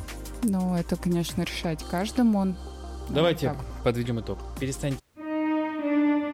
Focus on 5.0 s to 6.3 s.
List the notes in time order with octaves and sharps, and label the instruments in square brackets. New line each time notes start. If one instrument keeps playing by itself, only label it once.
[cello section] D#4
D4